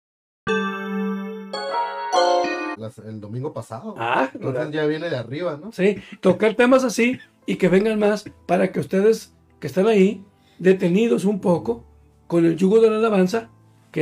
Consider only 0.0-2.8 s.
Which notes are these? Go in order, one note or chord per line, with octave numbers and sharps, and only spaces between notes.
G3 A4
G#4 C#5 F#5
A#4 E5 F#5
D4 F4 A#4 C5 C#5 F#5
D#4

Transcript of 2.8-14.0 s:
las- el domingo pasado. Ah, Entonces ya viene de arriba, ¿no? sí, tocar temas así y que vengan más para que ustedes que están ahí detenidos un poco con el yugo de la alabanza, que